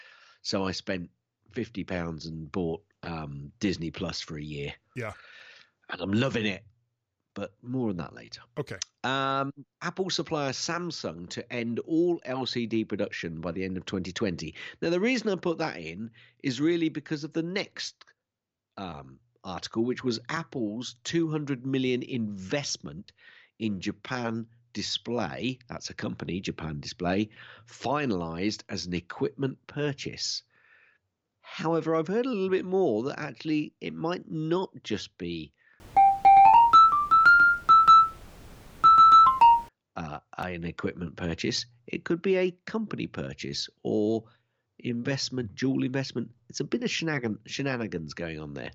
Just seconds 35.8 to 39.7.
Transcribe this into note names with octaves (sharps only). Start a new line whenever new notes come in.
G5
G5
G5
A5
A#5
E6
D6
E6
F6
F6
E6
E6
E6
E6
E6
C6
A#5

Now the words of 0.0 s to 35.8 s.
So I spent fifty pounds and bought um, Disney Plus for a year, yeah. and I'm loving it. But more on that later. Okay. Um, Apple supplier Samsung to end all LCD production by the end of 2020. Now, the reason I put that in is really because of the next um, article, which was Apple's 200 million investment in Japan Display. That's a company, Japan Display, finalized as an equipment purchase. However, I've heard a little bit more that actually it might not just be